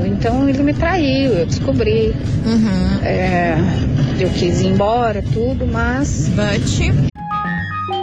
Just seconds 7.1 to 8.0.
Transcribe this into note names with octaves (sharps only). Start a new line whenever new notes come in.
E3 G#3 G#5
D2 D#3 D#6
F3 A6 A#6
G2 G#6
D#6
F#4 G5 G7